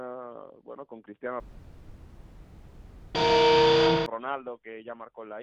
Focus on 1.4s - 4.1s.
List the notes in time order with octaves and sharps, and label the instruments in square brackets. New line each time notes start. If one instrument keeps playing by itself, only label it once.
[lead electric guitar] E3 A#4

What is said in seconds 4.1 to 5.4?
Ronaldo, que ya marcó la